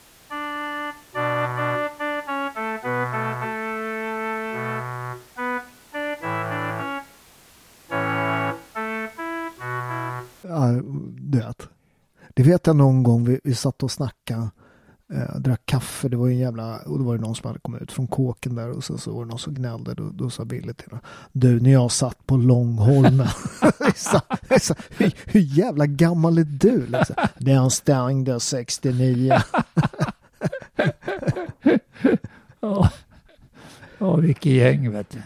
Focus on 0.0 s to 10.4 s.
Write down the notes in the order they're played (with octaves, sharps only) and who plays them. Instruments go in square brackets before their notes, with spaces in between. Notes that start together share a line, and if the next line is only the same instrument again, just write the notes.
[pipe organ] D4 D5
B2 D4 D5
D4 D5
D4 D5
C#4 C#5
A3 A4
B2 B3 B4
A3 A4
A3 A4
B2
B3 B4
D4 D5
A2 E3 E4 E5
D4 D5
C#4 C#5
A2 E3 C#4 C#5
A3 A4
E4
B2 F#4
E4